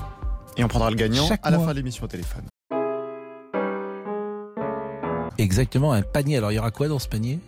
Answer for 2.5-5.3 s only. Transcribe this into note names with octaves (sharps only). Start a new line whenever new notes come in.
C3 E4 G#4
G3 C#4 D#4 B4
G#3
C#2 A3
E2 A#2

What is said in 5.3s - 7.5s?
Exactement, un panier. Alors, il y aura quoi dans ce panier?